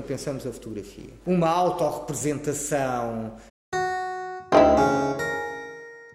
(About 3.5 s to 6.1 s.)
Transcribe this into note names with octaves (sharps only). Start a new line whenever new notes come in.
F#4
D2 C4 D#4 E4
C#3 C#4
A#4